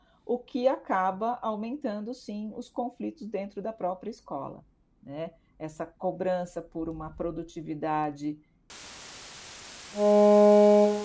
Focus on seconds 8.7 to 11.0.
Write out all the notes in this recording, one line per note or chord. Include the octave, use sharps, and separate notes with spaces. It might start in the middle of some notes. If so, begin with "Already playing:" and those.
G#3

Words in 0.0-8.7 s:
o que acaba aumentando, sim, os conflitos dentro da própria escola né? Essa cobrança por uma produtividade